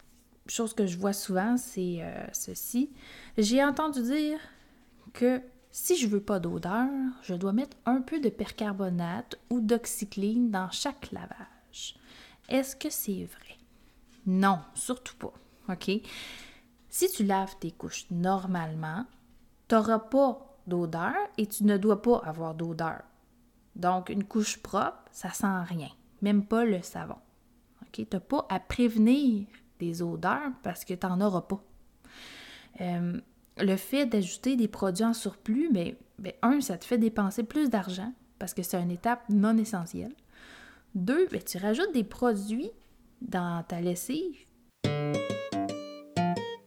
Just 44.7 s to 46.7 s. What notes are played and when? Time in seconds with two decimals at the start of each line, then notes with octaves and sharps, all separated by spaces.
44.84 D3
45.14 C#5
45.30 C#5
45.52 G2
45.69 D5
46.17 F3
46.36 A#4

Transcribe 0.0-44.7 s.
chose que je vois souvent, c'est euh, ceci. J'ai entendu dire que si je veux pas d'odeur, je dois mettre un peu de percarbonate ou d'oxycline dans chaque lavage. Est-ce que c'est vrai? Non, surtout pas. OK? Si tu laves tes couches normalement, tu n'auras pas d'odeur et tu ne dois pas avoir d'odeur. Donc, une couche propre, ça sent rien, même pas le savon. Tu n'as pas à prévenir des odeurs parce que tu n'en auras pas. Euh, le fait d'ajouter des produits en surplus, mais, ben, un, ça te fait dépenser plus d'argent parce que c'est une étape non essentielle. Deux, ben, tu rajoutes des produits dans ta lessive,